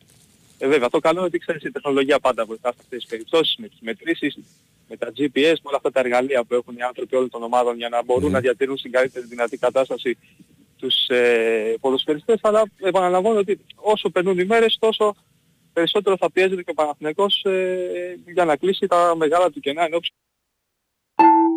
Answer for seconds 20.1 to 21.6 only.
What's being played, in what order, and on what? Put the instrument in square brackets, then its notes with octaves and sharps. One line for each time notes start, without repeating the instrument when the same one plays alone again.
[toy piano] E4 G5 [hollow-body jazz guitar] A5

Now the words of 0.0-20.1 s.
Ε, βέβαια. Ε, βέβαια. Το καλό είναι ότι ξέρεις η τεχνολογία πάντα βοηθά σε αυτές τις περιπτώσεις, με τις μετρήσεις, με τα GPS, με όλα αυτά τα εργαλεία που έχουν οι άνθρωποι όλων των ομάδων για να μπορούν να διατηρούν στην καλύτερη δυνατή κατάσταση τους ε, ποδοσφαιριστές, αλλά επαναλαμβάνω ότι όσο περνούν οι μέρες τόσο περισσότερο θα πιέζεται και ο Παναθηναϊκός ε, για να κλείσει τα μεγάλα του κενά ενώπιση